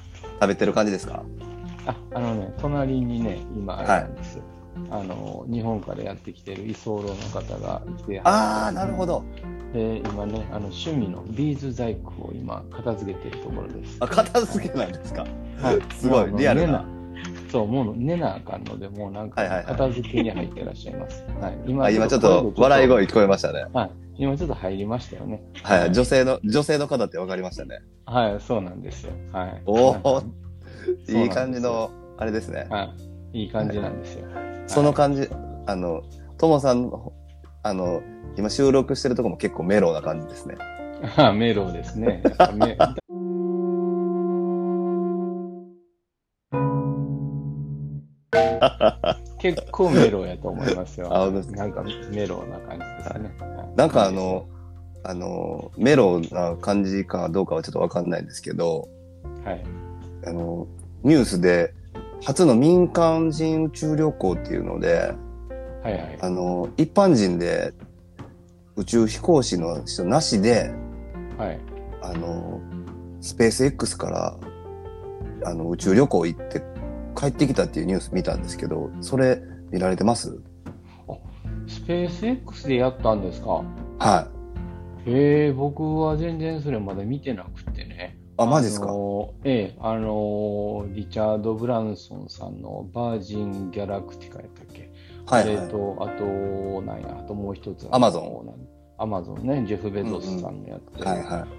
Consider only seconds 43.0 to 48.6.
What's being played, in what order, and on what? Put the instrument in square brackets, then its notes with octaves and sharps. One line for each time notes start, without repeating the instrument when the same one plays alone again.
[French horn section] F#3 F4
[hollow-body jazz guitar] D2 C#3 B4
[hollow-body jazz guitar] E2 A#2 [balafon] A#4 E5 G5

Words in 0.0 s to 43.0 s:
食べてる感じですか？あ、あのね、隣にね、今、あれなんですよ。あの、日本からやってきてる居候の方がいて、ああ、なるほど。で、今ね、あの、趣味のビーズ細工を今、片付けてるところです。あ、片付けなんですか？はい すごいリアルなそう、もう寝なあかんので、もうなんかはいはいはい片付けに入ってらっしゃいます。はい、あ今ちょっと笑い声聞こえましたね。はい。今ちょっと入りましたよね。はい、女性の、女性の方って分かりましたね。はい、そうなんですよ。はい。おーなんかいい感じの、あれですね。はい。いい感じなんですよ。その感じ、あの、ともさんの、あの、今収録してるとこも結構メロウな感じですね。あ メロですね。